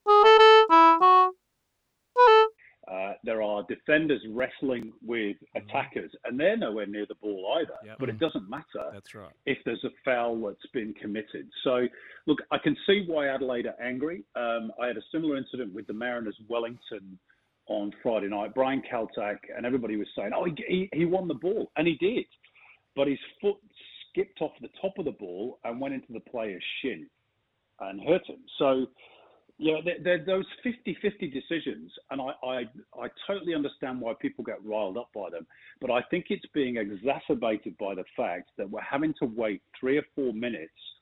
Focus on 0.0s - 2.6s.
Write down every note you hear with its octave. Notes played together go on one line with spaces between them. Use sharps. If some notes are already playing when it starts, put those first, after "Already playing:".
G#4
A4
A4
E4
F#4
B4
A4